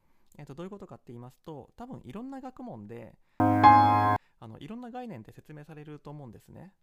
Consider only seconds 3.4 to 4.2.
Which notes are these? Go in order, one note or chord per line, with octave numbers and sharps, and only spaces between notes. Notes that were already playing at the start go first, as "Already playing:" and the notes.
Already playing: G#2 C4
G#5 C6